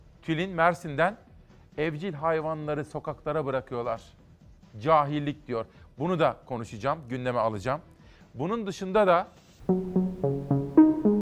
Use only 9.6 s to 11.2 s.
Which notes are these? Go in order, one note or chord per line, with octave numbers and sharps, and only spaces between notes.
F#3
F#3
C#3
C#3
D#4
G#3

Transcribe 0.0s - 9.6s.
Tülin Mersin'den evcil hayvanları sokaklara bırakıyorlar. Cahillik diyor. Bunu da konuşacağım, gündeme alacağım. Bunun dışında da